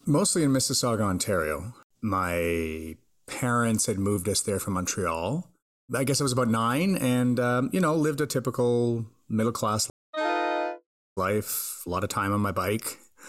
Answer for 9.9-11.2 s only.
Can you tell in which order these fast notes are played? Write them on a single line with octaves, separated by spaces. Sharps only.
D#5 D#4 A4 F4 B4